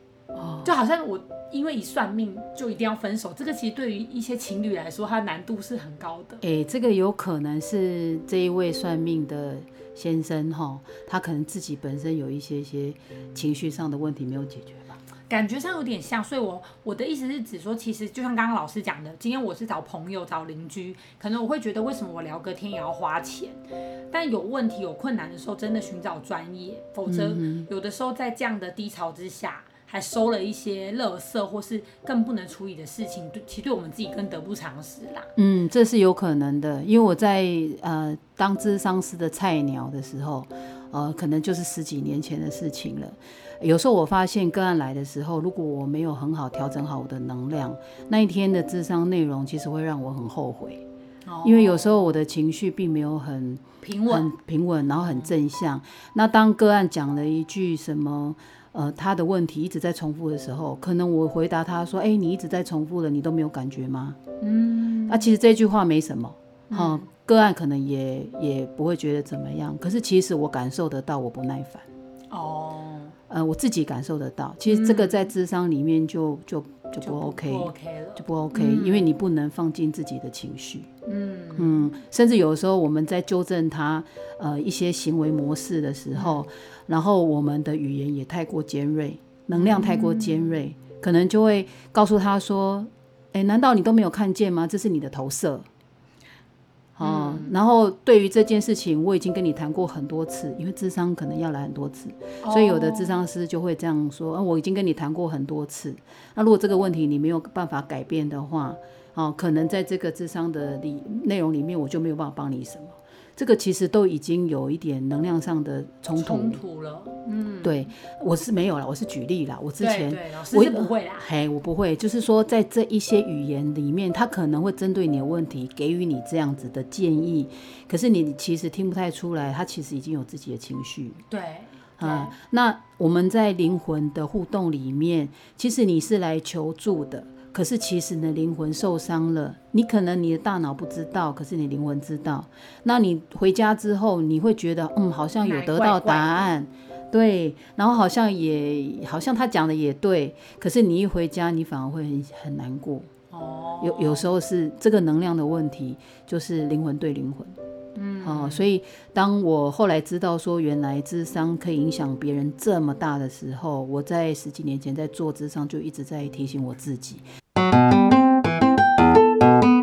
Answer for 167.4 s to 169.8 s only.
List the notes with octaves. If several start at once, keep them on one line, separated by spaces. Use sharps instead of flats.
F#3
B2
G3
C4
E3
C4
G5
E2
A4
B2
B3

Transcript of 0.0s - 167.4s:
哦，就好像我因为一算命就一定要分手，这个其实对于一些情侣来说，它的难度是很高的。哎，这个有可能是这一位算命的先生哈，他可能自己本身有一些些情绪上的问题没有解决。感觉上有点像，所以我我的意思是指说，其实就像刚刚老师讲的，今天我是找朋友、找邻居，可能我会觉得为什么我聊个天也要花钱，但有问题、有困难的时候，真的寻找专业，否则有的时候在这样的低潮之下，还收了一些垃圾或是更不能处理的事情，对，其实对我们自己更得不偿失啦。嗯，这是有可能的，因为我在呃当智商师的菜鸟的时候，呃，可能就是十几年前的事情了。有时候我发现个案来的时候，如果我没有很好调整好我的能量，那一天的智商内容其实会让我很后悔。哦，因为有时候我的情绪并没有很平稳，很平稳，然后很正向。那当个案讲了一句什么，呃，他的问题一直在重复的时候，可能我回答他说：“哎，你一直在重复了，你都没有感觉吗？”嗯，啊，其实这句话没什么，哈，嗯，个案可能也也不会觉得怎么样。可是其实我感受得到我不耐烦。哦。呃，我自己感受得到，其实这个在智商里面就、嗯、就就不 OK，就不 OK 了，就不 OK，嗯、因为你不能放进自己的情绪，嗯嗯，甚至有的时候我们在纠正他 呃一些行为模式的时候，嗯、然后我们的语言也太过尖锐，能量太过尖锐，嗯、可能就会告诉他说，哎，难道你都没有看见吗？这是你的投射。哦，嗯、然后对于这件事情，我已经跟你谈过很多次，因为智商可能要来很多次，哦、所以有的智商师就会这样说：啊，我已经跟你谈过很多次，那如果这个问题你没有办法改变的话，哦，可能在这个智商的里内容里面，我就没有办法帮你什么。这个其实都已经有一点能量上的冲突冲突了，嗯，对，我是没有了，我是举例啦，我之前对，对老师是不会啦，嘿，我不会，就是说在这一些语言里面，他可能会针对你的问题给予你这样子的建议，可是你其实听不太出来，他其实已经有自己的情绪，对，啊、嗯，那我们在灵魂的互动里面，其实你是来求助的。可是其实你的，灵魂受伤了，你可能你的大脑不知道，可是你灵魂知道。那你回家之后，你会觉得，嗯，好像有得到答案，怪怪对，然后好像也好像他讲的也对，可是你一回家，你反而会很很难过。哦，有有时候是这个能量的问题，就是灵魂对灵魂。嗯，哦，所以当我后来知道说原来智商可以影响别人这么大的时候，我在十几年前在做智商就一直在提醒我自己，